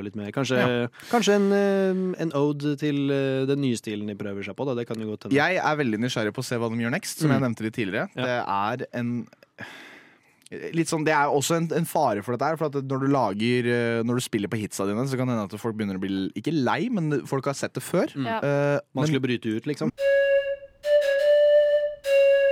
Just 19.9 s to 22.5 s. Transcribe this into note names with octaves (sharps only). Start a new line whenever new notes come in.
C#5
D5
C#5
D5
C#5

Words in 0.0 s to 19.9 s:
Og litt mer, kanskje Ja. kanskje en, en ode til den nye stilen de prøver seg på. Da. Det kan jo godt hende. Jeg er veldig nysgjerrig på å se hva de gjør next, som Mm. jeg nevnte litt tidligere. Det er en Litt sånn, Det er også en, en fare for dette her. For at når du lager eh, Når du spiller på hitsa dine, så kan det hende at folk begynner å bli ikke lei, men folk har sett det før. Mm. Uh, Eh, men- bryte ut, liksom.